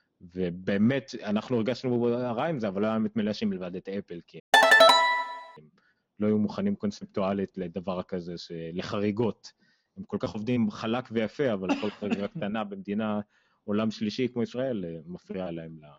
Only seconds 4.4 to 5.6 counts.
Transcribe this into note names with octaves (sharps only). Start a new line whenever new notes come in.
A5
E5
A5
E5
B5